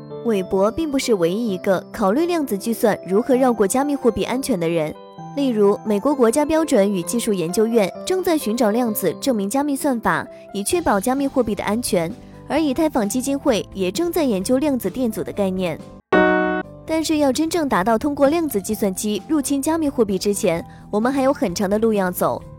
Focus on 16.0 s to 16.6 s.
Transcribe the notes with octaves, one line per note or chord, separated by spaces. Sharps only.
F#3 D#4 F#4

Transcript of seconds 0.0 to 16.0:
韦伯并不是唯一一个考虑量子计算如何绕过加密货币安全的人。例如，美国国家标准与技术研究院正在寻找量子证明加密算法，以确保加密货币的安全。而以太坊基金会也正在研究量子电阻的概念，